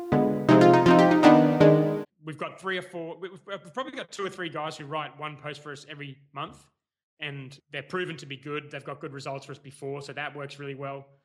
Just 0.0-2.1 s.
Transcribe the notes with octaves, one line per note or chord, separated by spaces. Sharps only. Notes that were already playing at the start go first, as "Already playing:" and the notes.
Already playing: F4
D3 G#3 B3
C3 F3 G#3 C4 D#4
F4
D#4
F3 C4 D#4 F4
G4
D#4
D#3 B3 D4 D#4
D#3 G#3 D4